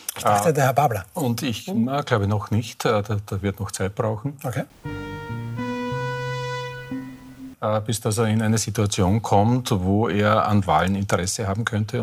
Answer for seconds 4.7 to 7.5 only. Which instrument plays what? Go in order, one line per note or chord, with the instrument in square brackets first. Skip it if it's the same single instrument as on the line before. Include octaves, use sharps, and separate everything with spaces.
[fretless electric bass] G1 D3 [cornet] A#4
[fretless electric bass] A#2
[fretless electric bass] B3 [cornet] B4
[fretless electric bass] C3
C4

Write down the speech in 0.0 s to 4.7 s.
Ich dachte, der Herr Babler. Und ich na, glaube noch nicht. Äh, da, da, wird noch Zeit brauchen, okay.